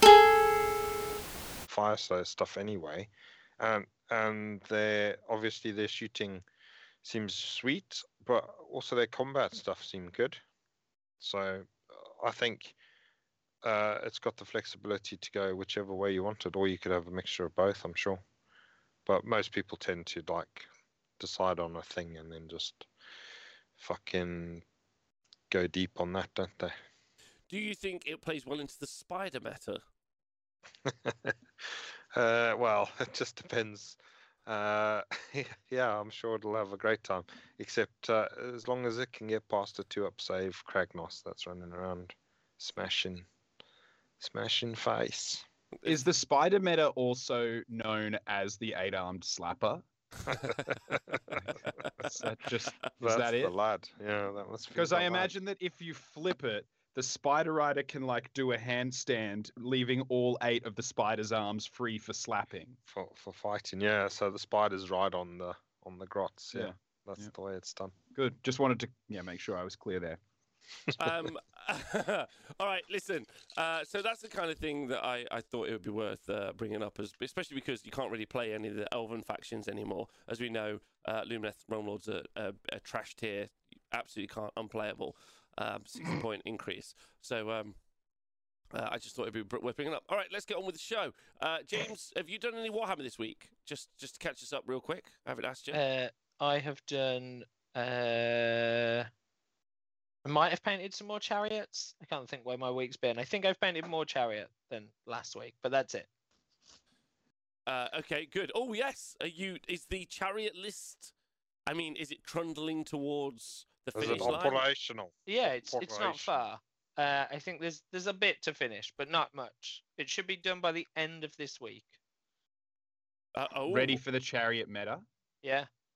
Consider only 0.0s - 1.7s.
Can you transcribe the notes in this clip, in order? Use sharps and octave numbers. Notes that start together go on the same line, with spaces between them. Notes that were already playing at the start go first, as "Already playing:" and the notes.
G#4 A4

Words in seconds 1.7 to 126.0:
Fireslayer stuff anyway, and and their obviously their shooting seems sweet, but also their combat stuff seemed good. So uh, I think uh, it's got the flexibility to go whichever way you want it, or you could have a mixture of both. I'm sure, but most people tend to like decide on a thing and then just fucking go deep on that, don't they? Do you think it plays well into the spider meta? uh, well, it just depends. Uh, yeah, I'm sure it'll have a great time. Except uh, as long as it can get past a two-up save, Kragnos that's running around, smashing, smashing face. Is the spider meta also known as the eight armed slapper? Is that just is That's that the it? lad. Yeah, that must be. Because the I lad. imagine that if you flip it, the spider rider can like do a handstand, leaving all eight of the spider's arms free for slapping. for for fighting. Yeah, so the spider's right on the on the grots. Yeah, Yeah, that's yeah. the way it's done. Good. Just wanted to yeah make sure I was clear there. um, all right, listen. Uh, so that's the kind of thing that I, I thought it would be worth uh, bringing up, as, especially because you can't really play any of the Elven factions anymore. As we know, uh, Lumineth Realm Lords are a, a trash tier, absolutely can't unplayable. Um, 60 point increase. So um, uh, I just thought it'd be worth bringing up. All right, let's get on with the show. Uh, James, have you done any Warhammer this week? Just just to catch us up real quick. I haven't asked you. Uh, I have done. I might have painted some more chariots. I can't think where my week's been. I think I've painted more chariot than last week, but that's it. Uh, okay, good. Oh yes, are you? Is the chariot list? I mean, is it trundling towards the Is finish it line? operational? Yeah, it's it's not far. Uh, I think there's there's a bit to finish, but not much. It should be done by the end of this week. Uh, oh, Ready for the chariot meta? Yeah,